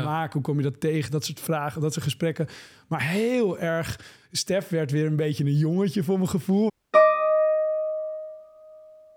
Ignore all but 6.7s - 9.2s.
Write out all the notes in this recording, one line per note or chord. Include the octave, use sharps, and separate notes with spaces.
D#5 D6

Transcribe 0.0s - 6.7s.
maken? Hoe kom je dat tegen? Dat soort vragen, dat soort gesprekken. Maar heel erg... Stef werd weer een beetje een jongetje voor mijn gevoel.